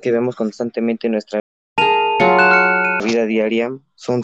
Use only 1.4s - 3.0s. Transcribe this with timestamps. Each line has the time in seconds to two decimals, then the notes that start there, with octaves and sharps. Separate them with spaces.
1.78 G#4 A#4 A5 D#7 F7
2.20 F#3 F4 G#4 C#7
2.39 F#6 E7
2.51 F6 C#7
2.85 D#7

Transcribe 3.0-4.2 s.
vida diaria son